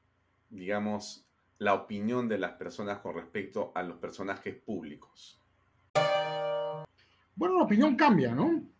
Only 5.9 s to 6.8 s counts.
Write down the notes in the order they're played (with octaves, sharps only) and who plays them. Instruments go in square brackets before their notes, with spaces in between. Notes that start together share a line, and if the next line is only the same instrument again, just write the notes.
[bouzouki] D#3 D5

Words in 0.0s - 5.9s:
digamos, la opinión de las personas con respecto a los personajes públicos?